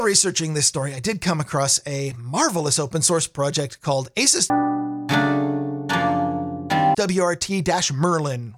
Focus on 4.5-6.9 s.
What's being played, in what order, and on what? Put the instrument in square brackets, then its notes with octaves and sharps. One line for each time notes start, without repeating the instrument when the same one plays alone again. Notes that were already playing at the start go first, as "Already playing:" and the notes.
Already playing: [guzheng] B2 G3 B3 D4 G4
C#3 F#3 A3 D4
F#2 C#3 F3 A#3 D4
D#3 G3 C4 F4